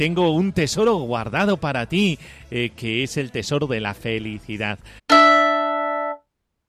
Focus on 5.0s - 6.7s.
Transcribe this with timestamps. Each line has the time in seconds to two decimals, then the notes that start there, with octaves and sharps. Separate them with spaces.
5.10 D4 E5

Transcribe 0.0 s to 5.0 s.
tengo un tesoro guardado para ti, eh, que es el tesoro de la felicidad.